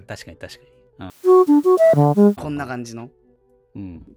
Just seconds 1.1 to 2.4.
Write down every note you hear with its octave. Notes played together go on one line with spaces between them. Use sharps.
F#4
D4
F#4
E5
D3
G#3